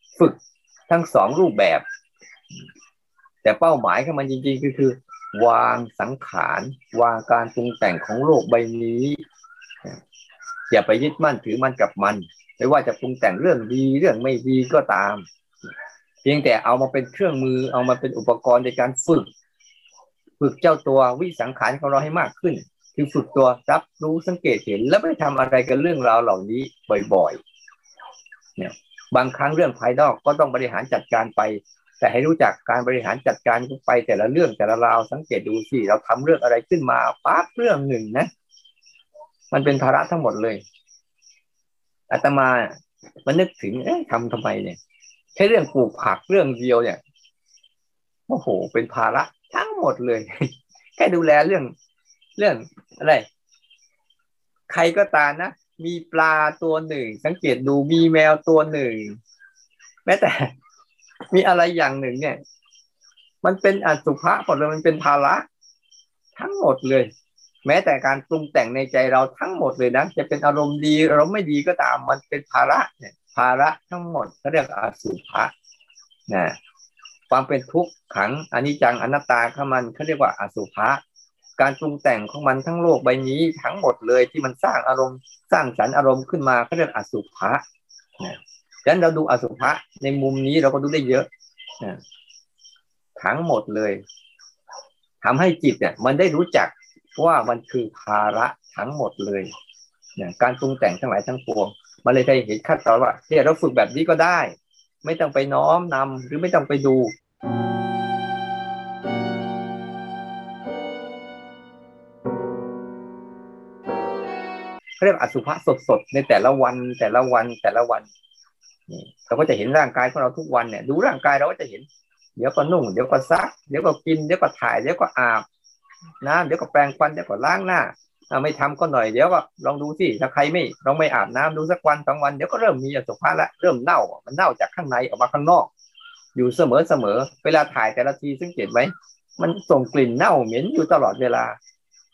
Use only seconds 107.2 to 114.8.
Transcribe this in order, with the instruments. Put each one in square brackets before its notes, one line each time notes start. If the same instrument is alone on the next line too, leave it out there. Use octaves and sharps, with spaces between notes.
[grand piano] A#2 F#3 C#4 [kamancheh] G5
[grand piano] A#2 F#3 A#3 D4 G4 [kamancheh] F#5
[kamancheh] G5
[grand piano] B3 D4 A#4 [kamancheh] F#5
[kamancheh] F#5
[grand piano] B2 G3 B3 F#4 A#4
[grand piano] G3 B3 E4 A#4 C#5 [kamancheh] G4
[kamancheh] F#4